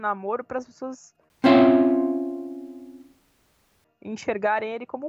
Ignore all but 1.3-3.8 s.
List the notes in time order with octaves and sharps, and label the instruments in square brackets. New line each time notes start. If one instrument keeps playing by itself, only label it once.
[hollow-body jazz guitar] C4 C#4 F4 E5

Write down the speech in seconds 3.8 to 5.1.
enxergarem ele como